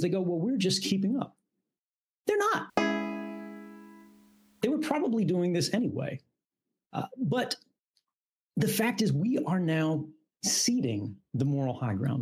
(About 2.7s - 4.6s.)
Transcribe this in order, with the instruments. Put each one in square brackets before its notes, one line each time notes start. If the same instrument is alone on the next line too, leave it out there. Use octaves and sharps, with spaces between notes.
[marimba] G#3 C#4 G#6 [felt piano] E4 [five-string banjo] G#4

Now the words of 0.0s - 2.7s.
They go, well, we're just keeping up. They're not.